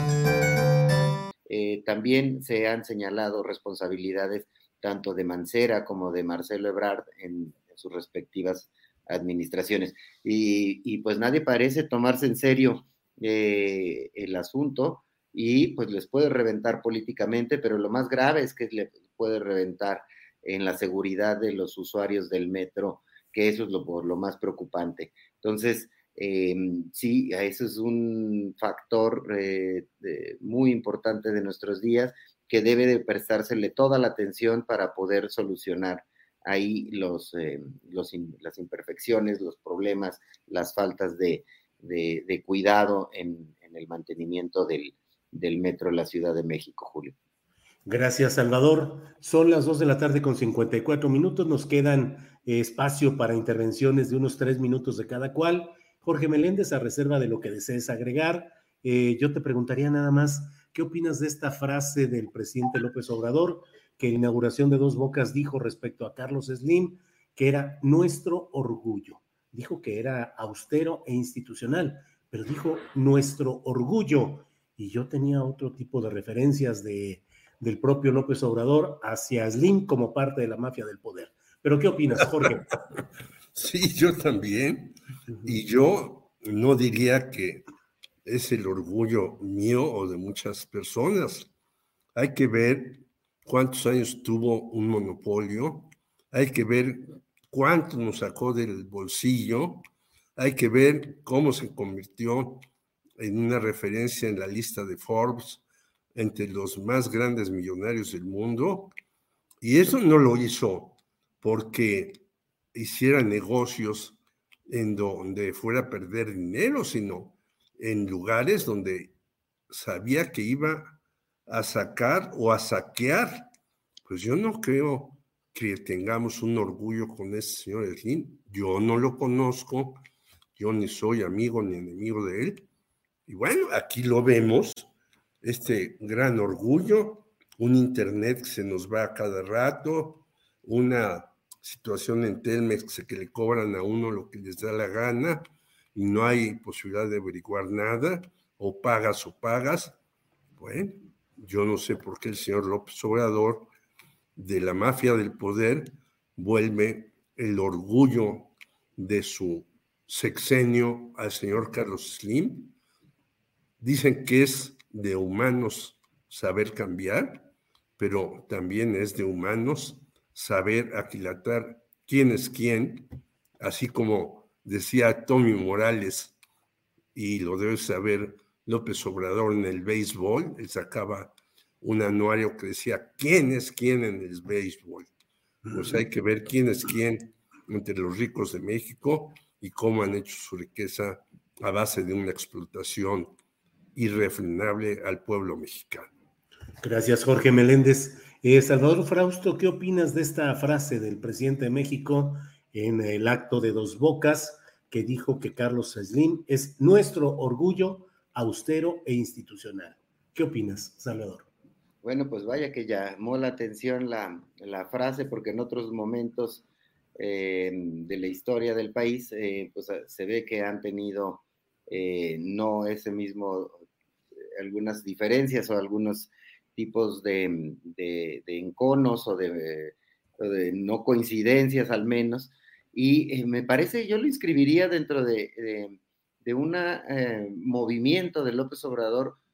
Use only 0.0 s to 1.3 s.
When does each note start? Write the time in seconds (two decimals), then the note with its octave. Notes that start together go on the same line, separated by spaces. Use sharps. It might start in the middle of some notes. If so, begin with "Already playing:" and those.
Already playing: D3
0.09 G#5
0.25 D2 G5
0.42 F#5
0.56 D2 G5
0.89 G3 A5